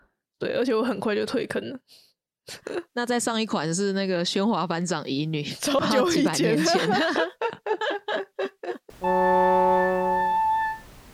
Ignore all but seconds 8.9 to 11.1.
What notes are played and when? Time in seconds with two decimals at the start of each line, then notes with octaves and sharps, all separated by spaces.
9.04 F#3 A5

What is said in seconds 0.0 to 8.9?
对，而且我很快就退坑了。那再上一款是那个喧哗班长乙女，超久几百年前。